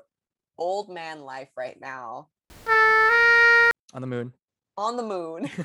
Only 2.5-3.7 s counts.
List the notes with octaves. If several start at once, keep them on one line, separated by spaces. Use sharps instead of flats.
A4
A#4